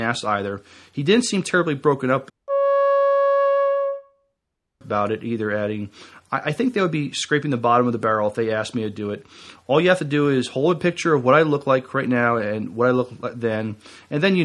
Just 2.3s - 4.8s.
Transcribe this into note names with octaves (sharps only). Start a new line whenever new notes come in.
C#5